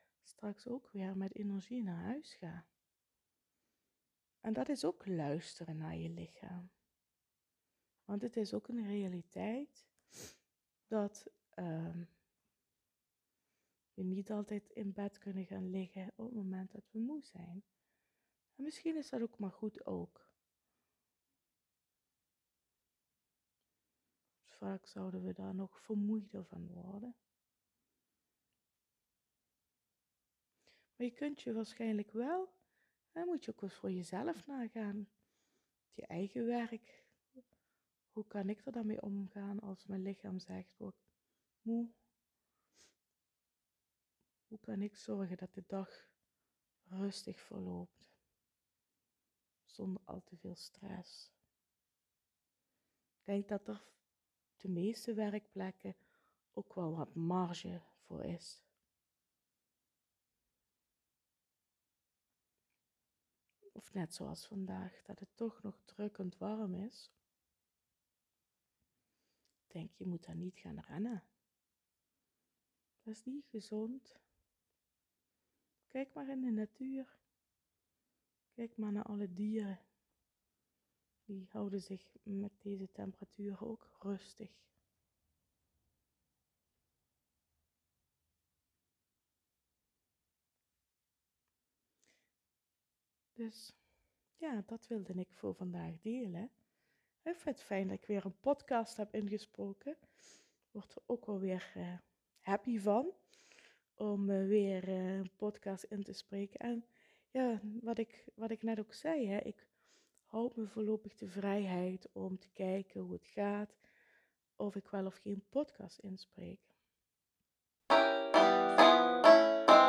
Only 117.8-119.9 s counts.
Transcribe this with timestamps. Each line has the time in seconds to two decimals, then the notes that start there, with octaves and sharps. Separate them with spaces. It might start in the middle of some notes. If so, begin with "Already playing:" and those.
117.90 C#4 E4 G4 A#4
118.34 E3 G3 B3
118.78 F3 G#3 B3 E4 G#4
119.24 A3 C#4 E4
119.68 E3 G#3 C4